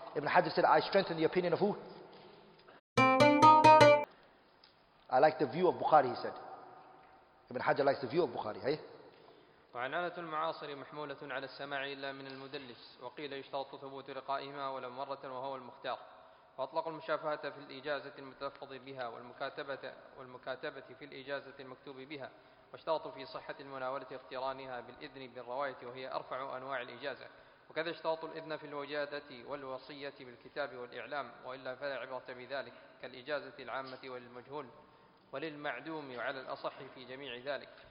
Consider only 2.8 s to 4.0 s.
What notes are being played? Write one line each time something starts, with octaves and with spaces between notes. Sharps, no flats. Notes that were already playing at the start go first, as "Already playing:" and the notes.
C4
D4
D#4
D#4
D4